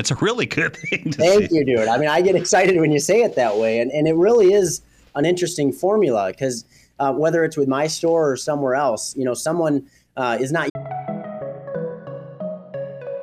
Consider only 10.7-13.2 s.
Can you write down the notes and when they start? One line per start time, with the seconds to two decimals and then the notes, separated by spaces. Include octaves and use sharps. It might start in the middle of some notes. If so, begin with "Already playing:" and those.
10.75 C#3 E5
10.86 E5
10.91 F#5
11.08 E3 G#3 E5
11.24 D#5
11.41 C#3 C#5
11.67 C#5
11.75 E3 G#3 B4
12.07 C#3 C#5
12.40 F#3 D#5
12.74 C#3 C#5
13.01 B4
13.07 C#5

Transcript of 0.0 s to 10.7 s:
It's a really good thing. Thank see. you, dude. I mean, I get excited when you say it that way. And, and it really is an interesting formula because uh, whether it's with my store or somewhere else, you know, someone uh, is not